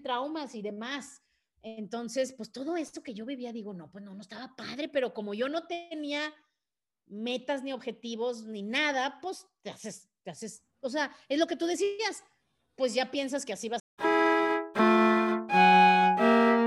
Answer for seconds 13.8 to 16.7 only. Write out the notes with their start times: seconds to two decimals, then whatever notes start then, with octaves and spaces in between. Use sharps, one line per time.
14.00 E4 G#4
14.76 A3 F4
15.51 F#3 F#5 G#5
16.18 A#3 G4 E5